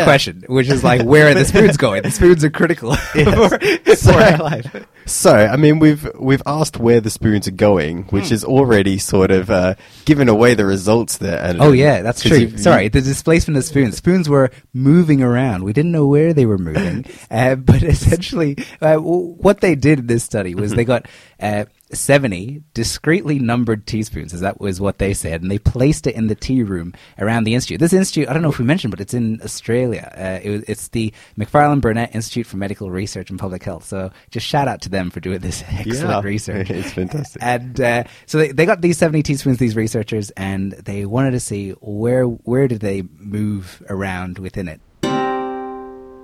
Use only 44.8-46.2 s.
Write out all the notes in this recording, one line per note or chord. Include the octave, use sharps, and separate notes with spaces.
C4 G4 A#4 D5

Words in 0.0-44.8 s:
question, which is like, where are the spoons going? The spoons are critical for, for our life. So, I mean, we've we've asked where the spoons are going, Hmm. which has already sort of uh, given away the results there. And, Oh yeah, that's true. you- Sorry, the displacement of spoons. Spoons were moving around. We didn't know where they were moving, uh, but essentially, uh, what they did in this study was they got uh, seventy discreetly numbered teaspoons, as that was what they said, and they placed it in the tea room around the institute. This institute, I don't know if we mentioned, but it's in Australia. Uh, it it's the Macfarlane Burnet Institute for Medical Research and Public Health. So just shout out to them for doing this excellent Yeah. research. It's fantastic. And uh, so they, they got these 70 teaspoons, these researchers, and they wanted to see where where did they move around within it.